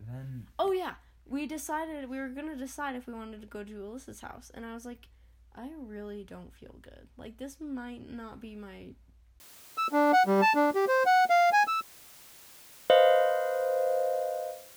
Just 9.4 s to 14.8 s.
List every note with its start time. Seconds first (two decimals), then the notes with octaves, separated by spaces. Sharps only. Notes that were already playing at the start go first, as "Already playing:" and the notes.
9.78 E6
9.93 D4
10.13 F#5
10.27 G3
10.42 A5
10.55 D4
10.75 G4
10.88 C5
11.06 F#5
11.30 F5
11.53 G#5
11.67 E6
12.90 B4 C5 D#5 F5